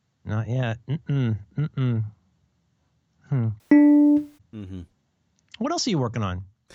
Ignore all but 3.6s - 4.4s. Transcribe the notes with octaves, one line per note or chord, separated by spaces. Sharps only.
D4